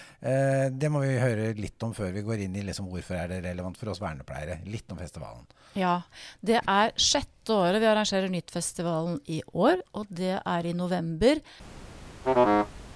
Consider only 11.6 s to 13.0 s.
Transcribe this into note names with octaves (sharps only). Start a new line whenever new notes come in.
C3
B2
G#2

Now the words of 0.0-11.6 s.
Øh, det må vi høre litt om før vi går inn i liksom, hvorfor er det relevant for oss vernepleiere. Litt om festivalen. Ja, det er sjette året vi arrangerer Nyttfestivalen i år, og det er i november,